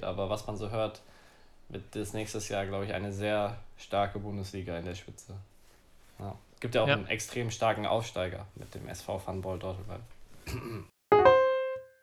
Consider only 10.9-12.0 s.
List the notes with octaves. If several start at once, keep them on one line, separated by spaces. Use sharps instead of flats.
G#4
F#4
C5